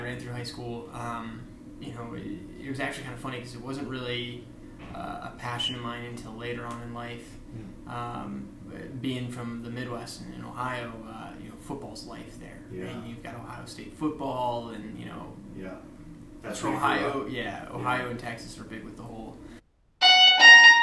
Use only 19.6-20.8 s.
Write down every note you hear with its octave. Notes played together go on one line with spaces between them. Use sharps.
F#5
A#5